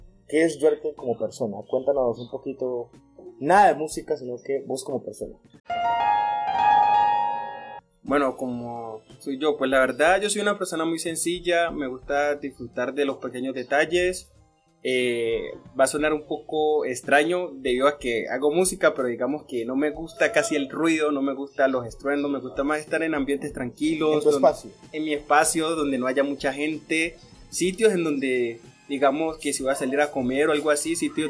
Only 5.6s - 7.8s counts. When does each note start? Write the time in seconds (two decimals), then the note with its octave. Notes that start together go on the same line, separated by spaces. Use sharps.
5.70 F5
5.84 A#5
6.00 G#5
6.47 G5
6.54 A#5
6.59 G#5
6.71 G#5
6.83 G#5
6.94 A#5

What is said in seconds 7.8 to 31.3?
Bueno, como soy yo, pues la verdad yo soy una persona muy sencilla, me gusta disfrutar de los pequeños detalles, eh, va a sonar un poco extraño debido a que hago música, pero digamos que no me gusta casi el ruido, no me gusta los estruendos, me gusta más estar en ambientes tranquilos. En espacio. En mi espacio, donde no haya mucha gente, sitios en donde digamos que si voy a salir a comer o algo así, sitios